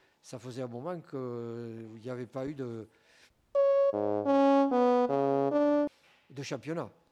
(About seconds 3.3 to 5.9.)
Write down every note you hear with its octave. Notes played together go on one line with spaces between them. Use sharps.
C#5
G#2
C#4
B3
C#3
D4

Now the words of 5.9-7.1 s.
de championnat.